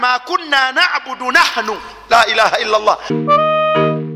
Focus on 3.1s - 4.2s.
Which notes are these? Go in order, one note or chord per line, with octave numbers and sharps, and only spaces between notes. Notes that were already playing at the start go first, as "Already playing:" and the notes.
Already playing: D#3 A#3 D#4 G4 A#4
D5
D#5
D#3 A#3 D#4 G4 A#4